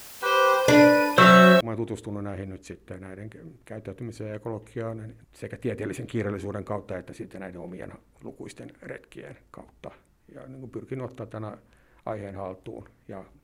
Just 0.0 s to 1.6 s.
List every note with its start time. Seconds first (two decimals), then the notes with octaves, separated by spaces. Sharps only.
0.22 G4 B4 C5 G5
0.68 D4 B4 D#7
1.18 F#3 C#4 C5 C#5 E5 E6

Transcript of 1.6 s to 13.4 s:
Mä olen tutustunut näihin nyt sitten näiden käyttäytymiseen ja ekologiaan sekä tieteellisen kirjallisuuden kautta että sitten näiden omien lukuisten retkien kautta. Ja niin pyrkin ottaa tänä aiheen haltuun ja